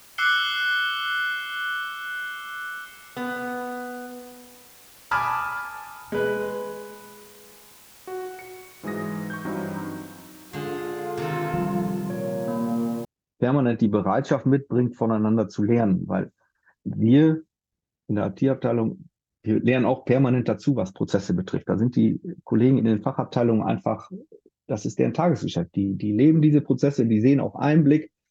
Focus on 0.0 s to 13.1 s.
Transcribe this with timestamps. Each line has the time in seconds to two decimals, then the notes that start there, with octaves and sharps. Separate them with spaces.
0.18 D6 E6 F#6 C7 C#7 G7
3.17 B3
5.11 G#5 A5 B5 D6 D#6 F6
6.12 G#3 B4
8.07 F#4
8.39 C#7
8.83 G#2 E3 F#3 G#3 D#6 A#6
9.30 C#6 G6
9.45 G2 E3 F#3 C4 D#4
10.53 D3 G#3 F4
11.17 C3 D#3 A4
11.54 F3 G3
12.10 A#2 C#5
12.48 A#3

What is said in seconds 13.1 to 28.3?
permanent die Bereitschaft mitbringt, voneinander zu lernen, weil wir in der IT-Abteilung, wir lernen auch permanent dazu, was Prozesse betrifft. Da sind die Kollegen in den Fachabteilungen einfach, das ist deren Tagesgeschäft. Die, die leben diese Prozesse, die sehen auf einen Blick,